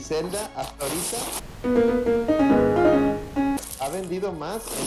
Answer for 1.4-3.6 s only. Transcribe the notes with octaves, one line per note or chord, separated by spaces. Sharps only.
B3
A#3
B3
A#3
D#4
C#4
G#2 D#3 G#3 B3
F4
D#4
C#4
C#4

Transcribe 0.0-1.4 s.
Zelda hasta ahorita